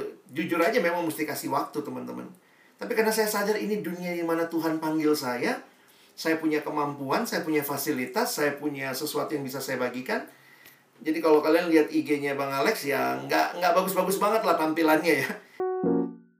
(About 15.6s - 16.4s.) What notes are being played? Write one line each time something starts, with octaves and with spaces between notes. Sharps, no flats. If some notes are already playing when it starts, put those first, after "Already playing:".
Already playing: F#4
F3 A#3 C#4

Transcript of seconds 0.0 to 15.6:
jujur aja memang mesti kasih waktu teman-teman. Tapi karena saya sadar ini dunia di mana Tuhan panggil saya, saya punya kemampuan, saya punya fasilitas, saya punya sesuatu yang bisa saya bagikan. Jadi kalau kalian lihat IG-nya Bang Alex ya nggak nggak bagus-bagus banget lah tampilannya ya.